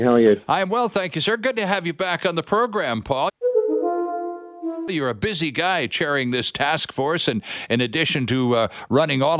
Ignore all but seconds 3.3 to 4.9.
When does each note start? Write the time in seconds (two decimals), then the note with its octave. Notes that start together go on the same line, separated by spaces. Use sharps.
3.41 B4
3.54 A4
3.67 D#4
3.81 F4
4.62 E4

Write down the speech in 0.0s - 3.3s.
How are you? I am well, thank you, sir. Good to have you back on the program, Paul.